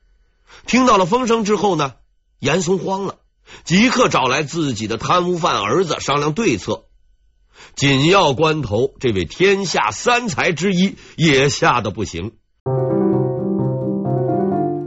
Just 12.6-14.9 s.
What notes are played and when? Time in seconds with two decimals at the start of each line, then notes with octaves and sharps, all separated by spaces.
12.66 C3 G4
12.77 F#4
12.89 E3 G3 G4
13.01 F#4
13.12 C3 F#4
13.36 E3 G3
13.59 C3
13.81 D#3 G3
14.05 C3 F4
14.16 F#4
14.28 D#3 G3 F4
14.39 F#4
14.52 D3 F4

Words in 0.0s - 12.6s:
听到了风声之后呢，严嵩慌了，即刻找来自己的贪污犯儿子商量对策。紧要关头，这位天下三才之一也吓得不行，